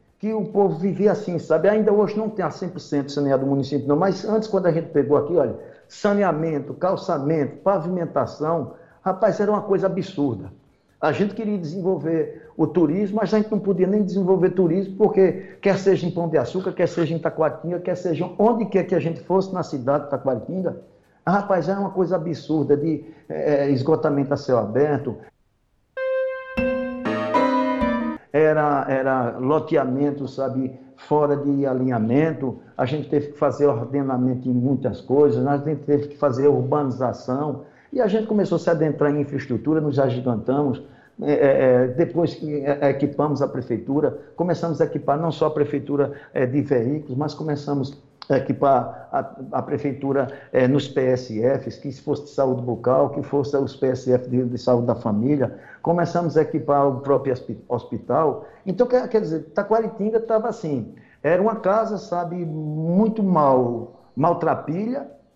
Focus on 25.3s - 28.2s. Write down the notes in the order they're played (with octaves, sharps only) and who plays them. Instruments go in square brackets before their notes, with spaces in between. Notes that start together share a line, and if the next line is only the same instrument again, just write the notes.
[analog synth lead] C5
[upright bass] B3 [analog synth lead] C5 [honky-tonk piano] E7
[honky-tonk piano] A2 [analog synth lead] D#5
[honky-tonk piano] C4 D4 B4
[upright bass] A#3 [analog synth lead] D5
[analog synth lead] D#4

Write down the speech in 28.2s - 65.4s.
era, era loteamento, sabe, fora de alinhamento, a gente teve que fazer ordenamento em muitas coisas, a gente teve que fazer urbanização, e a gente começou a se adentrar em infraestrutura, nos agigantamos, é, é, depois que equipamos a prefeitura, começamos a equipar não só a prefeitura de veículos, mas começamos equipar a, a prefeitura é, nos PSFs, que fosse de saúde bucal, que fosse os PSF de, de, saúde da família. Começamos a equipar o próprio hospital. Então, quer, quer dizer, Taquaritinga estava assim, era uma casa, sabe, muito mal, maltrapilha